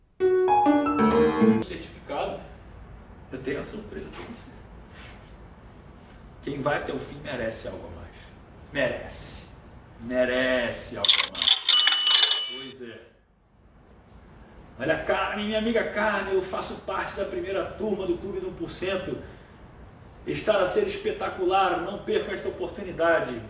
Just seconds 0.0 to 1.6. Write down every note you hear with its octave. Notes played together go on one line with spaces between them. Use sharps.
F#4
G#5
D4
E6
D2
D#2
A2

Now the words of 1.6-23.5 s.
certificado, eu tenho a surpresa para você. Quem vai até o fim merece algo a mais. Merece. Merece algo a mais. Pois é. Olha, Carmen, minha amiga Carmen, eu faço parte da primeira turma do Clube do 1%. Estar a ser espetacular, não perca esta oportunidade.